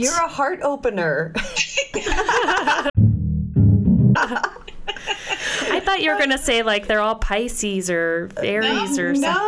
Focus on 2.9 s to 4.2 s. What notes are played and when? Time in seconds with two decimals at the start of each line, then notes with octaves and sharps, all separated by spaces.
2.97 F#2 A2 D3 F3
3.11 D#1
3.56 E2 G#2 C#3 G3
3.85 D#2 F#3 A3 B3
3.98 B2 D#3 G3 G#3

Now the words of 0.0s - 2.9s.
You're a heart opener.